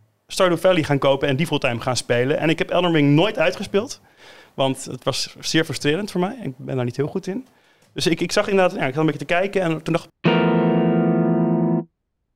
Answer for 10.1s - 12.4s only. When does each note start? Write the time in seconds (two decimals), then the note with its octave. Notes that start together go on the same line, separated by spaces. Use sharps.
10.25 E3 F3 A3 B3 A#4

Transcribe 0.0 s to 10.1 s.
Stardew Valley gaan kopen en die fulltime gaan spelen. En ik heb Elden Ring nooit uitgespeeld. Want het was zeer frustrerend voor mij. Ik ben daar niet heel goed in. Dus ik, ik zag inderdaad, ja, ik zat een beetje te kijken en toen dacht,